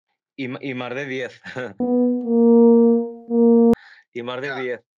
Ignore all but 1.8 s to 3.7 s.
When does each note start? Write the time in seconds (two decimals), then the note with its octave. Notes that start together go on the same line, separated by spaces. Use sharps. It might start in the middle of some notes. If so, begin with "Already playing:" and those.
Already playing: B3
2.24 A#3
3.30 A#3